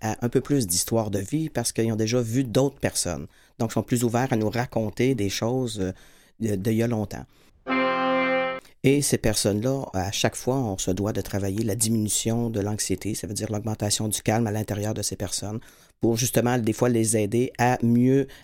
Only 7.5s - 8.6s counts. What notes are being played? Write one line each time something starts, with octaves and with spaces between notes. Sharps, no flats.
C3 F3 C4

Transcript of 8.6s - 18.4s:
Et ces personnes-là, à chaque fois, on se doit de travailler la diminution de l'anxiété, ça veut dire l'augmentation du calme à l'intérieur de ces personnes, pour justement, des fois, les aider à mieux